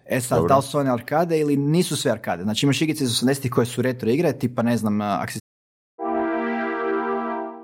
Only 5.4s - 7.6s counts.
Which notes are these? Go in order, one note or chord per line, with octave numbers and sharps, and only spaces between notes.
A#3 E4 G4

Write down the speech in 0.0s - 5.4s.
E sad, Dobro. da li su one arkade ili nisu sve arkade. Znači imaš igrice iz 80-ih koje su retro igre, tipa ne znam, a, ako se